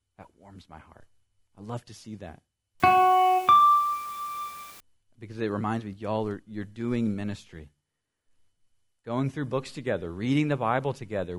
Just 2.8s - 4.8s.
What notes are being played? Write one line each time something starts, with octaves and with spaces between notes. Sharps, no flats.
F#4
D6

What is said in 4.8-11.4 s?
because it reminds me, y'all are you're doing ministry. Going through books together, reading the Bible together.